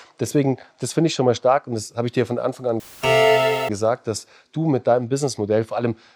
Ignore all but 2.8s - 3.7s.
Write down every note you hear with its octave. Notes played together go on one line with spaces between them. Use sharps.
C3 A4 E5 F5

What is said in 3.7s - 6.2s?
gesagt, dass du mit deinem Businessmodell vor allem